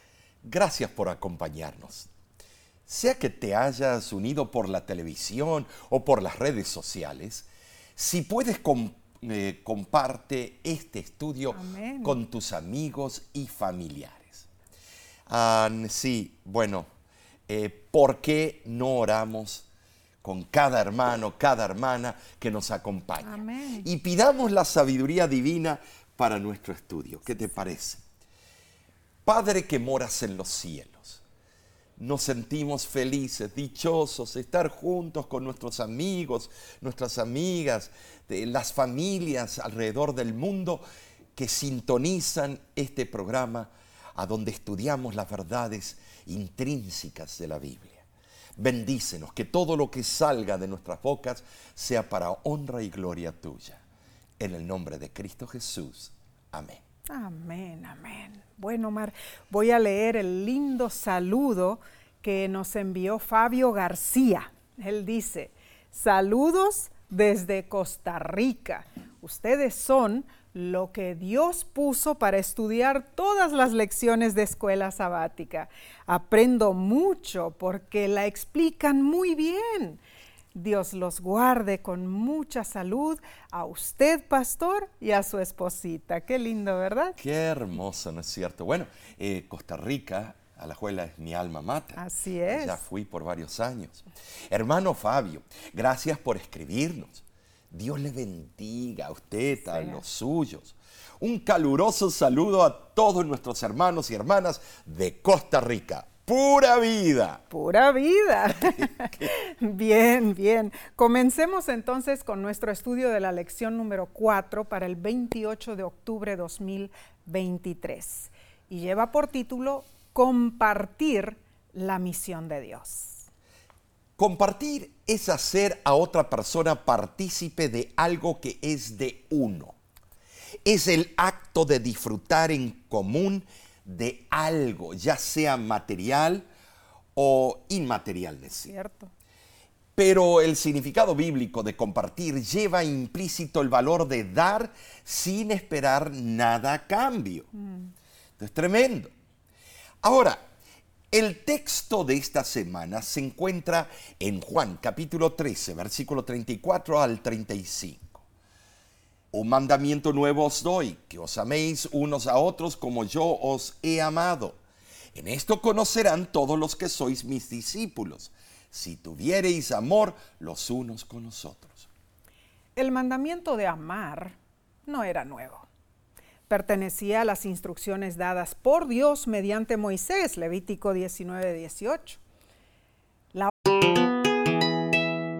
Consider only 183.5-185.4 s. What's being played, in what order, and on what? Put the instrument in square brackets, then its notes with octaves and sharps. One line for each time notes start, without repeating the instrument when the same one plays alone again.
[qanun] G3
F3
B3
G#4
E3
B5
E5